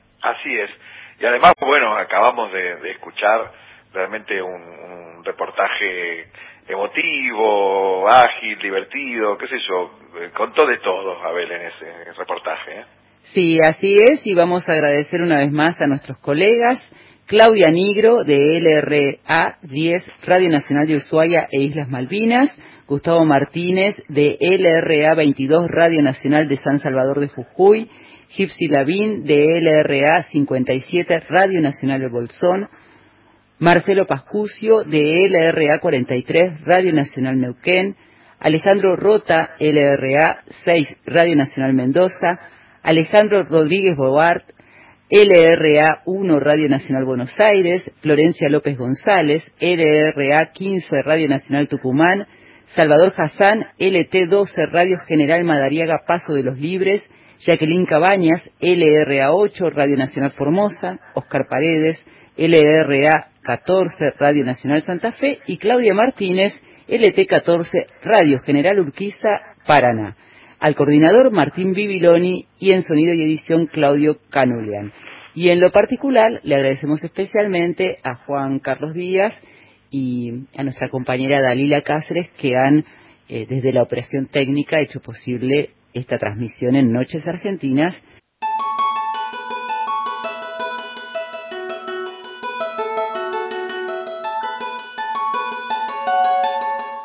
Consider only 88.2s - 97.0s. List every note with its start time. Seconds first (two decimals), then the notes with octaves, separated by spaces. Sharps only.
88.42 A5
88.59 C#6
88.79 C#6
88.96 A5
89.14 B4
89.33 B4
89.50 B4
89.69 A5
89.87 C#6
90.06 B4
90.24 E5
90.42 B4
90.59 B4
90.78 B4
90.97 B4
91.15 E5
91.33 E5
91.51 F#4
91.69 E5
91.88 F#4
92.06 B4
92.24 B4
92.43 B4
92.60 E5
92.78 A4
92.97 E5
93.15 F#4
93.33 A4
93.51 F#4
93.69 F#4
93.88 E5
94.07 E5
94.24 A5
94.43 B4
94.60 B4
94.79 B4
94.98 A5
95.15 C#6
95.34 B4
95.52 B4
95.70 A5
95.88 C#5
96.07 F#5
96.24 C#5
96.43 A5
96.61 C#5
96.79 C#5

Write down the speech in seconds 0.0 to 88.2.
Así es. Y además, bueno, acabamos de, escuchar realmente un, reportaje emotivo, ágil, divertido, qué sé yo, eh, contó de todo Abel en ese, en ese reportaje. ¿eh? Sí, así es, y vamos a agradecer una vez más a nuestros colegas, Claudia Nigro de LRA 10, Radio Nacional de Ushuaia e Islas Malvinas, Gustavo Martínez de LRA 22, Radio Nacional de San Salvador de Jujuy, Gipsy Lavín de LRA 57, Radio Nacional de Bolsón, Marcelo Pascucio de LRA 43, Radio Nacional Neuquén, Alejandro Rota, LRA 6, Radio Nacional Mendoza, Alejandro Rodríguez Bobart, LRA 1 Radio Nacional Buenos Aires, Florencia López González, LRA 15 Radio Nacional Tucumán, Salvador Hassan, LT 12 Radio General Madariaga Paso de los Libres, Jacqueline Cabañas, LRA 8 Radio Nacional Formosa, Oscar Paredes, LRA 14 Radio Nacional Santa Fe y Claudia Martínez, LT 14 Radio General Urquiza, Paraná al coordinador Martín Bibiloni y en sonido y edición Claudio Canulian. Y en lo particular le agradecemos especialmente a Juan Carlos Díaz y a nuestra compañera Dalila Cáceres que han eh, desde la operación técnica hecho posible esta transmisión en Noches Argentinas.